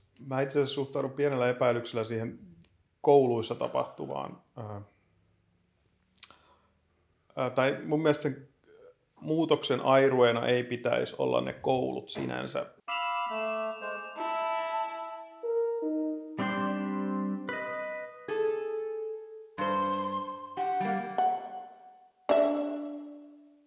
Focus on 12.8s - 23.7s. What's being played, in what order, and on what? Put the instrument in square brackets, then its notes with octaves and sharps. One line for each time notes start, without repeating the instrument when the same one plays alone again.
[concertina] F5 B5 E6 [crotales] D6 E7 F7
[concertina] A3
G#3 C5
[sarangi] E4 [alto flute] A5
[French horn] A#4
D#4
[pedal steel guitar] G3 C4 D4 G5 C6
B4 D#5
[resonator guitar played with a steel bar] G#4 A4
[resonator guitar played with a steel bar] G2 C5 [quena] C6
[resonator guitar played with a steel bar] G4 [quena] F#5
[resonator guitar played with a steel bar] G3 A#3
[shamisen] F#5
D4 E5